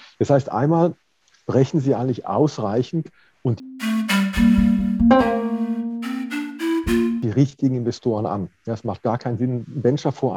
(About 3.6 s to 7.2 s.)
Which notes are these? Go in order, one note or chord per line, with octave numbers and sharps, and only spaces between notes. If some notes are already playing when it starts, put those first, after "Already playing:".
Already playing: C4
A3
G3
G3 A#3
A#3
A#3
A#3
C4
A3 A#3
C4
D4
E4
A#3 F4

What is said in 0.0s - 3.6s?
Das heißt, einmal sprechen Sie eigentlich ausreichend und